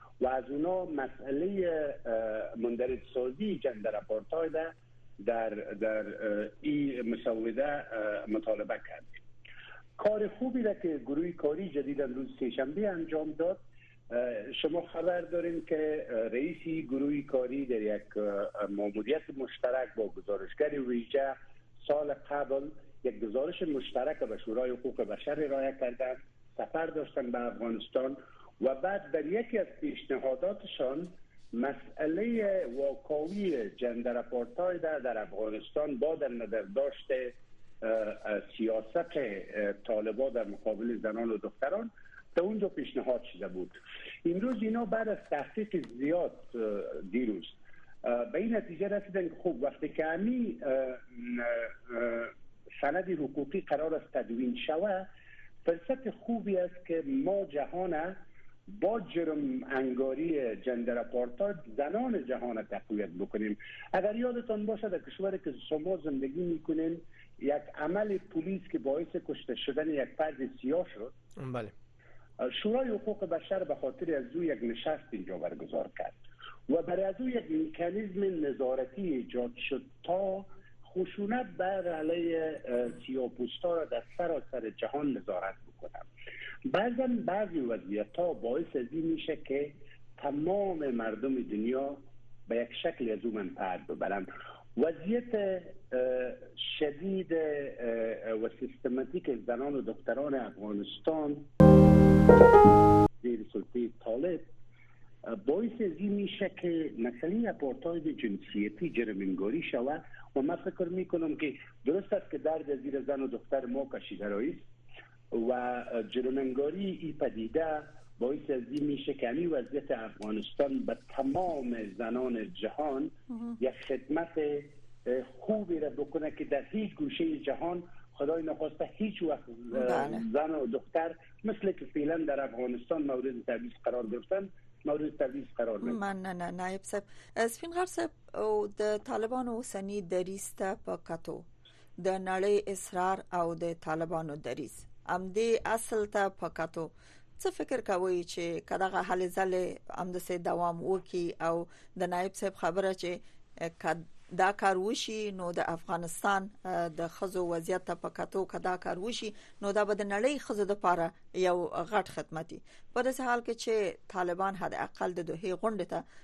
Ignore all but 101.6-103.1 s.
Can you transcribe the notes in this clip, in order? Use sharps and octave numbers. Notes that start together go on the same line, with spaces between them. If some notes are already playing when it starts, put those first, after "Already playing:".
Already playing: D#2 D#3 G3 C5
A#4
A#4
G#4
G#2 D#3 G#3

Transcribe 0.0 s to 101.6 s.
و از اونا مسئله مندرج سازی جندر اپارتاید در در این مسوده مطالبه کردیم. کار خوبی را که گروه کاری جدید روز سهشنبه انجام داد شما خبر دارین که رئیسی گروه کاری در یک ماموریت مشترک با گزارشگر ویژه سال قبل یک گزارش مشترک به شورای حقوق بشر ارائه کردند سفر داشتن به افغانستان و بعد در یکی از پیشنهاداتشان مسئله واکاوی جندر اپارتاید در افغانستان با در نظر داشته سیاست طالبا در مقابل زنان و دختران تا اونجا پیشنهاد شده بود. امروز اینا بعد از تحقیق زیاد دیروز. به این نتیجه رسیدن که خوب وقتی که امی سند حقوقی قرار است تدوین شوه فرصت خوبی است که ما جهان با جرم انگاری جندر اپارتاید زنان جهان تقویت بکنیم. اگر یادتان باشه در کشوری که شما زندگی می‌کنین یک عمل پلیس که باعث کشته شدن یک فرد سیاه شد. بله. شورای حقوق بشر به خاطر از او یک نشست اینجا برگزار کرد و برای از او یک مکانیزم نظارتی ایجاد شد تا خشونت بر علیه سیاپوستا را در سراسر جهان نظارت بکنم. بعضا بعضی وضعیت ها باعث از این میشه که تمام مردم دنیا به یک شکل از او منفعت ببرن وضعیت شدید و سیستماتیک زنان و دختران افغانستان